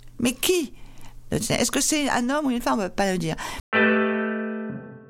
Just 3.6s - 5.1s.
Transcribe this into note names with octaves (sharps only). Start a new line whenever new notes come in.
A3 G4 B4 D#5 A5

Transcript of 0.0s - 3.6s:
Mais qui est-ce que c'est un homme ou une femme? On ne pas le dire.